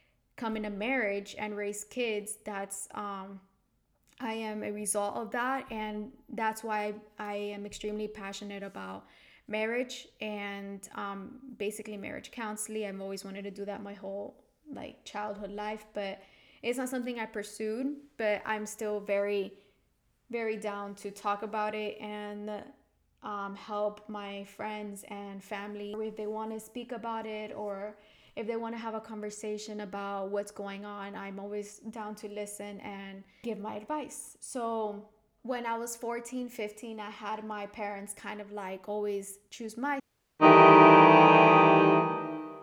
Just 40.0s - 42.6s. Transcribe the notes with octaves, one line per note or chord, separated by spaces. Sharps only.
D#3 E3 G3 A3 D#4 G4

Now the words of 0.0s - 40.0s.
come in a marriage and raise kids that's um i am a result of that. And that's why i am extremely passionate about marriage and um basically marriage counseling. I've always wanted to do that my whole like childhood life but it's not something i pursued but i'm still very very down to talk about it and um, help my friends and family if they want to speak about it or if they want to have a conversation about what's going on. I'm always down to listen and give my advice. So, when I was 14, 15, I had my parents kind of like always choose my